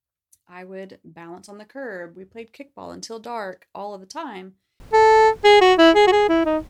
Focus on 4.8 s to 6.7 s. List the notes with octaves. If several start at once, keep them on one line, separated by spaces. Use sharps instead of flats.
A4
G#4
F#4
E4
G#4
F#4
G#4
E4
D#4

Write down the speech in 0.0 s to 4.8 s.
I would balance on the curb. We played kickball until dark all of the time.